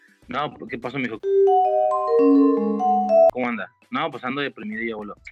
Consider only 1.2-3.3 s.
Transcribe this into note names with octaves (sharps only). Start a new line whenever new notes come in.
G4
F#5
D#5
C6
A#4
C#4
A4
G#3
F#5
E5